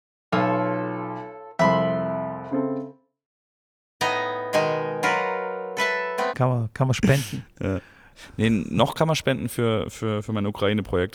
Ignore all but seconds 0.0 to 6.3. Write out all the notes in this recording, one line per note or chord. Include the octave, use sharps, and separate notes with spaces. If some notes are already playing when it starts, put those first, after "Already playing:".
B1 F4 A4 C#5
C2 F2 E5 B5 C6
C#3 C4 A4
A2 B3 D#4 D#5 G#5 A#5
B2 D#3 G#3 D#4 G#5
F#3 F4 A#4 B4
A4 B4 E5 A5
A3 B3 C4